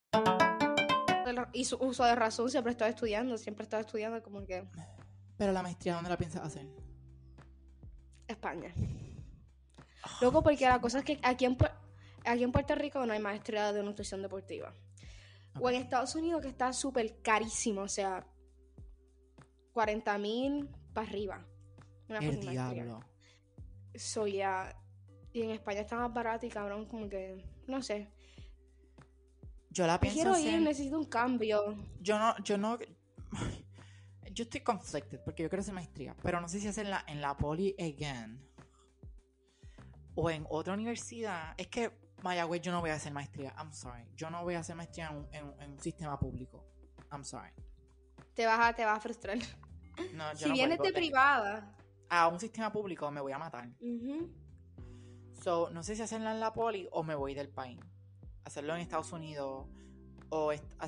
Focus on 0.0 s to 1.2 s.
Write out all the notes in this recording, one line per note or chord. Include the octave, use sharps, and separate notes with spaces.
A3
F#3
E4
D4
G5
C5
F#4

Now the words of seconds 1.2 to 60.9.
de, uso de razón, siempre he estado estudiando, siempre he estado estudiando como que... Pero la maestría, ¿dónde la piensas hacer? España. Luego, porque la cosa es que aquí en, aquí en Puerto Rico no hay maestría de nutrición deportiva. O en Estados Unidos que está súper carísimo, o sea, 40 mil para arriba. Una El diablo. Soy ya... Y en España está más barato y cabrón, como que, no sé. Yo la pienso Quiero ir, necesito un cambio. Yo no, yo no... Yo estoy conflicted porque yo quiero hacer maestría, pero no sé si hacerla en la Poli again o en otra universidad. Es que Mayagüez yo no voy a hacer maestría. I'm sorry. Yo no voy a hacer maestría en, un sistema público. I'm sorry. Te vas a, te vas a frustrar. No, yo si vienes de privada. A un sistema público me voy a matar. So, no sé si hacerla en la poli o me voy del país hacerlo en Estados Unidos o